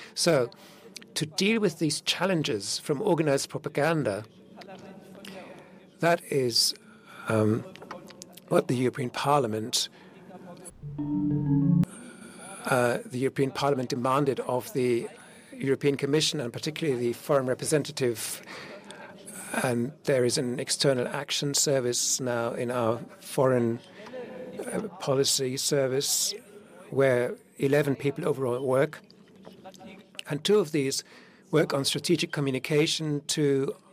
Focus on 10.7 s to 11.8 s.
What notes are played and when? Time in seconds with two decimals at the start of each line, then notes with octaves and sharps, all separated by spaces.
10.82 D3
10.98 D4
11.14 F#3
11.31 D3
11.46 C#4
11.62 F3